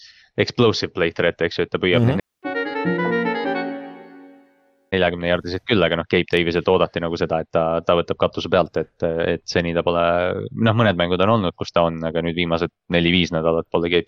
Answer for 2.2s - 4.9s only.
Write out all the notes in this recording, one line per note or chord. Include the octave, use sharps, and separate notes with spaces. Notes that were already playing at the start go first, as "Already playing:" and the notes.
C#4 F#4
A#4
C#4 G#4
A4
F3 A#4
B4
A#3
A#4
C#4 A4
G#4
C#4 G4
F#4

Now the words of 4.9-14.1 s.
neid neljakümne jardiseid küll, aga noh, Gabe Daviselt oodati nagu seda, et ta, ta võtab katuse pealt, et, et seni ta pole. noh, mõned mängud on olnud, kus ta on, aga nüüd viimased neli-viis nädalat pole Gabe